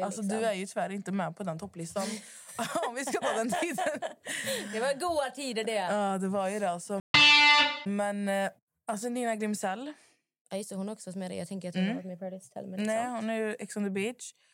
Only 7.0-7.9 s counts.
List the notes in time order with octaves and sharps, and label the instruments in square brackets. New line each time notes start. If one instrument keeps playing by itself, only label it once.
[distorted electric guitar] D4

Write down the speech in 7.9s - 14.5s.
Men eh, alltså Nina Grimsell, Ja, just det, hon är också med det. Jag tänker att hon har varit med i Paradise Hotel. Men nej, liksom. hon är ju Ex on the beach.